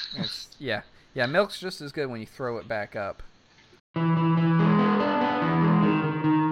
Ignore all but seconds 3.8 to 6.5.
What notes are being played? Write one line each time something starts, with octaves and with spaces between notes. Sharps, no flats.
E3
E3
E3
G#3
B3
D4
B3
E3
G#3
D#3
D#3
D#3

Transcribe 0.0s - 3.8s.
It's yeah, yeah. Milk's just as good when you throw it back up.